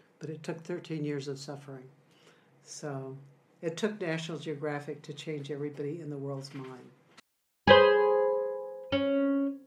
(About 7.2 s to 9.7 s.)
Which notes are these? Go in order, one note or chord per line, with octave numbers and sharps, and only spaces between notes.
G#4 B4 C5
C#4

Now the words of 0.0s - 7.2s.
but it took 13 years of suffering. So it took National Geographic to change everybody in the world's mind.